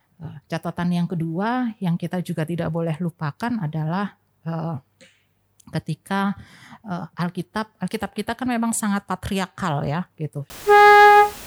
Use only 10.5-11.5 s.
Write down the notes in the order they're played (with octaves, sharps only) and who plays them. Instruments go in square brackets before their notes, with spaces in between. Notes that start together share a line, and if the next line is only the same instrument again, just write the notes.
[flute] G#4